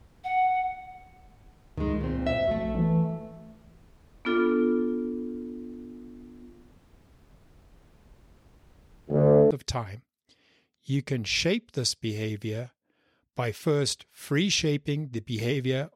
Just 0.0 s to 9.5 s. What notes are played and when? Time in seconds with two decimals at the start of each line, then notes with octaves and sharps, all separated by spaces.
0.24 F#5
1.78 C#2 D#3 G#3
2.01 A#2 C4
2.27 E5
2.47 A#1 A3 F#4
2.75 E3
4.25 B3 D4 F4 A4
9.09 D2